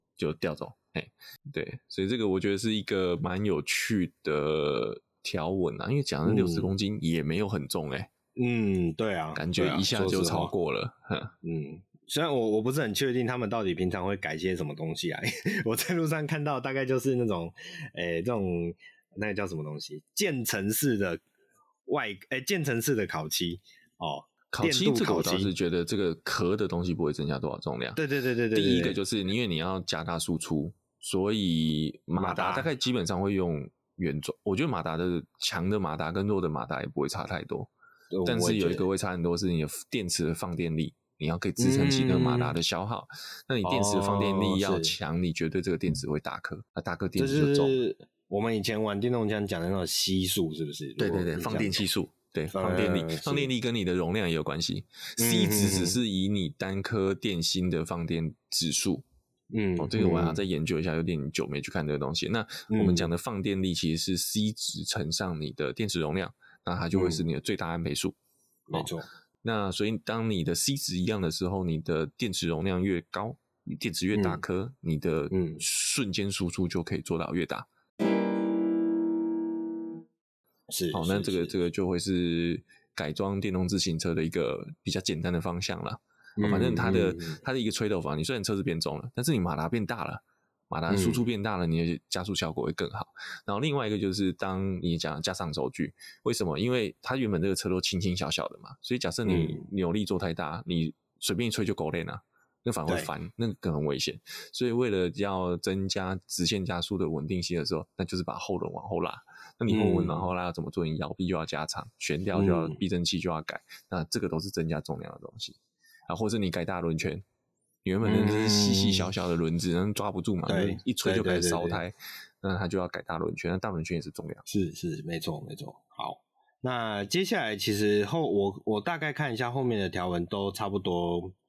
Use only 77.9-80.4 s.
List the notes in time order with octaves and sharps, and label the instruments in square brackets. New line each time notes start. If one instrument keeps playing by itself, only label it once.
[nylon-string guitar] E3 G3 A#3 C#4 D#4 E4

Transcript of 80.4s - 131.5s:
是，好，那这个这个就会是改装电动自行车的一个比较简单的方向了。嗯、反正它的、嗯、它的一个吹头方，你虽然车子变重了，但是你马达变大了，马达输出变大了，你的加速效果会更好。嗯、然后另外一个就是，当你讲加上轴距，为什么？因为它原本这个车都轻轻小小的嘛，所以假设你扭力做太大，你随便一吹就狗链了。那反而会翻，那个更很危险。所以为了要增加直线加速的稳定性的时候，那就是把后轮往后拉。那你后轮往后拉要怎么做？你摇臂就要加长，悬吊就要避震器就要改。那这个都是增加重量的东西啊，或者你改大轮圈，原本那是细细小小的轮子，那抓不住嘛，一吹就开始烧胎，那它就要改大轮圈。那大轮圈也是重量。是是，没错没错。好，那接下来其实后我我大概看一下后面的条文都差不多。